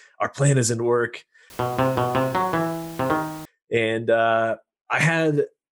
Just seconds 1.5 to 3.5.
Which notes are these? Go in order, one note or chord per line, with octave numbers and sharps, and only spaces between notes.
B2
C3
B2
C3
F#3
E3
C3
D#3